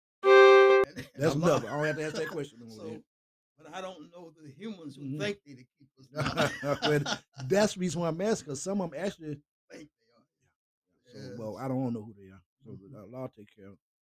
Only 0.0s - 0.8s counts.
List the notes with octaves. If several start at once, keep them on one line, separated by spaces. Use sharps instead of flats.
G4 C5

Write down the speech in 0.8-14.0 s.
And- and That's enough. I don't have to ask that question. So, but I don't know the humans who Mhm. think they the keepers. Well, that's the reason why I'm asking, because some of them actually think they are. Yeah. So, well, I don't know who they are. So Mhm. Allah take care of.